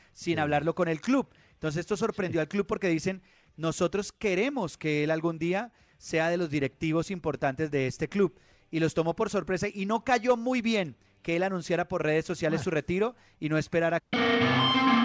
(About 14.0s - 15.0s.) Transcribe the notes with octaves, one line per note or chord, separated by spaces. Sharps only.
B3 A#4
C3 B3
C6
C4
A#3 C4